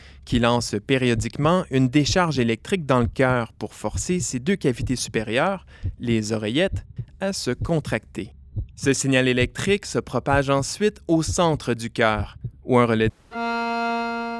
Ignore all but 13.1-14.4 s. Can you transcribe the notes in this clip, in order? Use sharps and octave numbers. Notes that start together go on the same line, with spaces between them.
A#3 F5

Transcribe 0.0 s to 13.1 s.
qui lance périodiquement une décharge électrique dans le cœur pour forcer ses deux cavités supérieures, les oreillettes, à se contracter. Ce signal électrique se propage ensuite au centre du cœur, où un relais